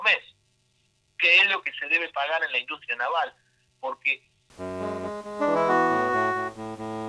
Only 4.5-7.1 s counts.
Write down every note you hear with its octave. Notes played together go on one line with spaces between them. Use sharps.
F#2
G#3
G#3
G#3
D4
E3
E4
B3 F#4
A2
A2
A2
A2
A2